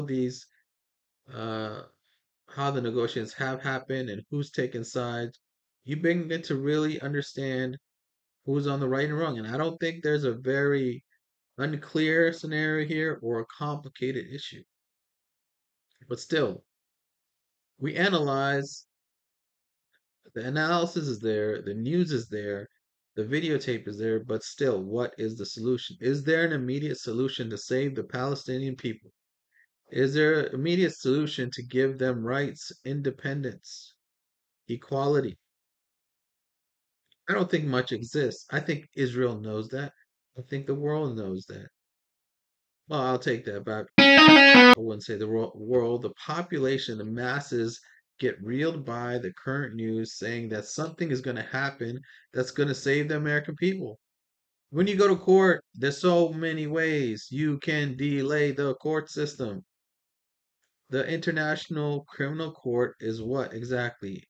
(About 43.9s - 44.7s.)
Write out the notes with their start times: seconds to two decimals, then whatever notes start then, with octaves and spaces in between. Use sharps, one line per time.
43.99 C#4
44.17 D#4
44.29 D#4
44.36 C#4
44.54 B3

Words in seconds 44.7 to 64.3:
I wouldn't say the world, the population, the masses get reeled by the current news saying that something is going to happen that's going to save the American people. When you go to court, there's so many ways you can delay the court system. The International Criminal Court is what exactly?